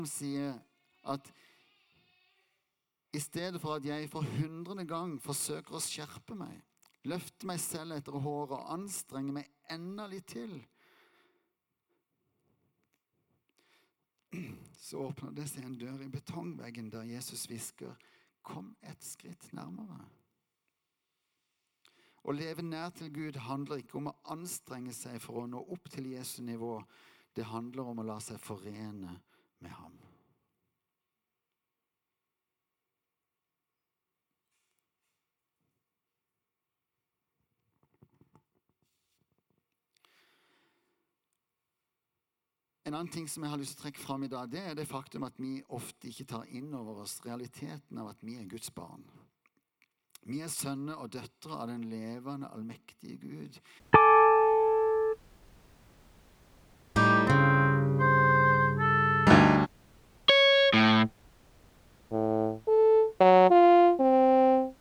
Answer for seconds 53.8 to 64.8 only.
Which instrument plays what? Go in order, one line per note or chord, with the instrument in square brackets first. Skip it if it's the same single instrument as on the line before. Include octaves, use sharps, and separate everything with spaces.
[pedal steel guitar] A4 G#5 D6
[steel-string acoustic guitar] A2 G3 D#4 [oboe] G4
[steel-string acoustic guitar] G2 C#3 [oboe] C4
[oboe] C5
A4
[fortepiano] D2 G2 [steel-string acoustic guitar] D#4
[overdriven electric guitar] C#5
A2
[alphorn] A2
A4
F#3
F4
C4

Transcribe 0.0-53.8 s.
sier at i stedet for at jeg for hundrede gang forsøker å skjerpe meg, løfte meg selv etter håret og anstrenge meg enda litt til. Så åpner det seg en dør i betongveggen der Jesus hvisker, 'Kom et skritt nærmere'. Å leve nær til Gud handler ikke om å anstrenge seg for å nå opp til Jesu nivå. Det handler om å la seg forene med ham. En annen ting som jeg har lyst til å trekke fram i dag, det er det faktum at vi ofte ikke tar inn over oss realiteten av at vi er Guds barn. Vi er sønner og døtre av den levende, allmektige Gud.